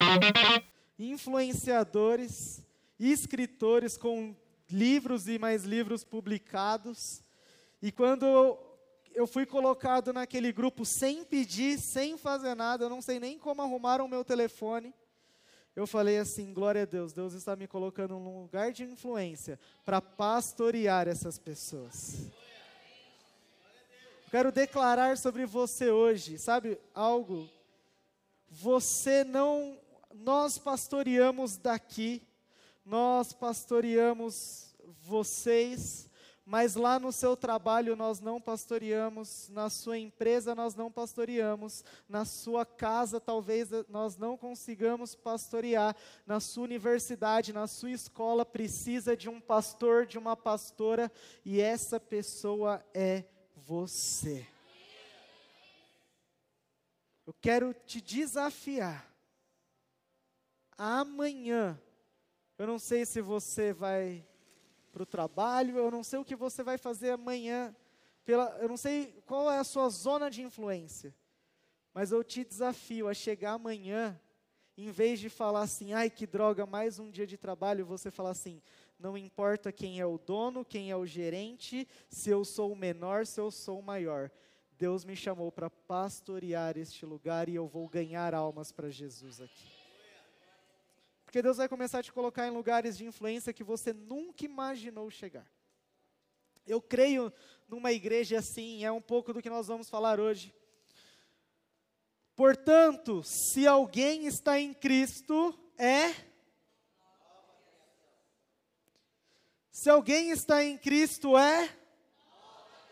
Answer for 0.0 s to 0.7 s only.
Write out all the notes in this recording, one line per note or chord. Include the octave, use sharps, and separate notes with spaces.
F3
F#3
G#3
A#3
G#3
A#3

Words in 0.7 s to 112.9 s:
influenciadores, escritores com livros e mais livros publicados. E quando eu fui colocado naquele grupo sem pedir, sem fazer nada, eu não sei nem como arrumaram o meu telefone eu falei assim: glória a Deus, Deus está me colocando num lugar de influência para pastorear essas pessoas. Quero declarar sobre você hoje, sabe algo? Você não, nós pastoreamos daqui, nós pastoreamos vocês, mas lá no seu trabalho nós não pastoreamos, na sua empresa nós não pastoreamos, na sua casa talvez nós não consigamos pastorear, na sua universidade, na sua escola precisa de um pastor, de uma pastora, e essa pessoa é você. Eu quero te desafiar. Amanhã, eu não sei se você vai para o trabalho, eu não sei o que você vai fazer amanhã, pela, eu não sei qual é a sua zona de influência, mas eu te desafio a chegar amanhã, em vez de falar assim, ai que droga, mais um dia de trabalho, você falar assim, não importa quem é o dono, quem é o gerente, se eu sou o menor, se eu sou o maior. Deus me chamou para pastorear este lugar e eu vou ganhar almas para Jesus aqui. Porque Deus vai começar a te colocar em lugares de influência que você nunca imaginou chegar. Eu creio numa igreja assim, é um pouco do que nós vamos falar hoje. Portanto, se alguém está em Cristo, é Se alguém está em Cristo, é?